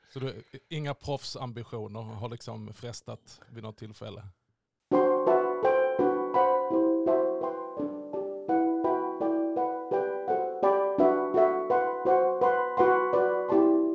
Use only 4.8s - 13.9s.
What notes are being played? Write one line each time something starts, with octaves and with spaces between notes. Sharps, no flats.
D4 F#4 C5 G5 C6
F#4 B4 E5 A5
A4 C5 G5
D4 F#4 B4
C5 F#5 B5
E4 G4 C5
F#4 C5 E5 A5
B4 E5 G5 C6
D4 A4 D5
G4 D5 A5
E4 B4 F#5
F#4 B4 E5 G5 B5
E4 A4 D5 G5
B4 F#5 B5
G4 B4 D5 G5
F#4 A4 C5 F#5
G4 D5 G5 B5
D4 F#4 B4 E5
F#4 A4 E5
B4 F#5 C6
F#4 C5 F#5 C6
B4 F#5 C6
F#4 B4 F#5 C6
F#4 B4 D5
E4 G4 D5 A5 C6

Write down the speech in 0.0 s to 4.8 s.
Så du, inga proffsambitioner har liksom frestat vid något tillfälle?